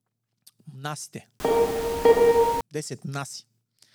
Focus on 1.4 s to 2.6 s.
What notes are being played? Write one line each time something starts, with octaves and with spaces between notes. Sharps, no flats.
A#4
A#4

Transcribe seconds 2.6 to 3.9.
10 наси.